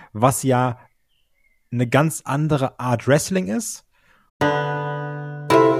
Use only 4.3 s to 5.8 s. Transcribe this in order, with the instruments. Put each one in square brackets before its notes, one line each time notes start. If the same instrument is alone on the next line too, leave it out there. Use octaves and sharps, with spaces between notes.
[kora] D3 [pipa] B3
[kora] C3 [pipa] E4 F4 E5 [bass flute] A4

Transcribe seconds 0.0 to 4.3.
was ja eine ganz andere Art Wrestling ist.